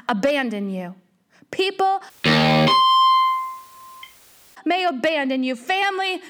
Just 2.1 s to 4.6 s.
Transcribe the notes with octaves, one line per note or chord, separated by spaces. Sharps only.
D#2
C6